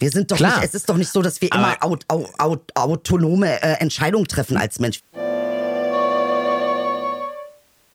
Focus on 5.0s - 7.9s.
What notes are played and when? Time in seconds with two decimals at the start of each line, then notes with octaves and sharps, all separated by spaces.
5.16 A2 F3 B3 D5
5.91 C#5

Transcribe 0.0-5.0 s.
Wir sind doch Klar. nicht, es ist doch nicht so, dass wir immer Aber- aut, aut, aut, autonome äh, Entscheidungen treffen als Mensch.